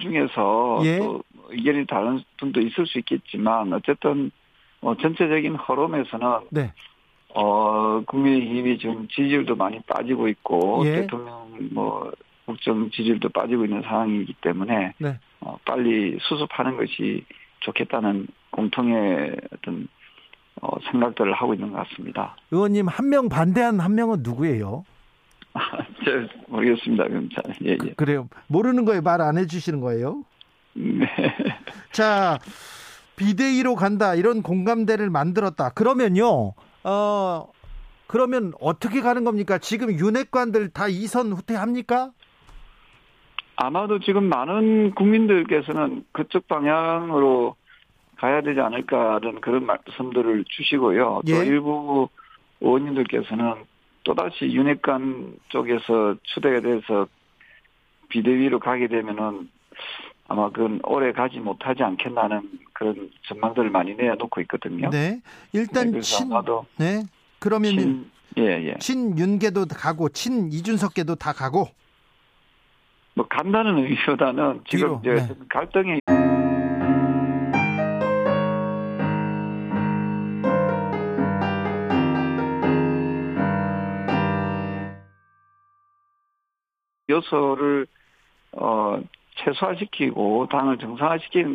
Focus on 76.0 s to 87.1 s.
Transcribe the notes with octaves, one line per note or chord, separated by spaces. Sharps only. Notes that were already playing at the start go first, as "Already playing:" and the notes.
F2 C#3 D#5
F2 C#3
G#2 D#3 G5
D#5
C5
G#2 D#3 C#5
G#2 D#3
G#2 D#3
G2 D#3 C5
A#4
G#4
G2 D#3
G4
G#4
F2 D#3 G4
G4
A#4
F2 D#3 G#4
G2 D#3
G2 D#3 G4